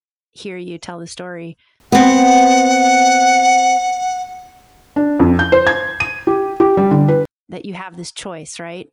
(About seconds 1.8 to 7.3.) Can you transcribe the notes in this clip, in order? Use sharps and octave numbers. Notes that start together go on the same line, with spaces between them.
B3 C4 F#5
D4
F2
G6
C5
G#6
D#7
G4
G4
G3
D3
B4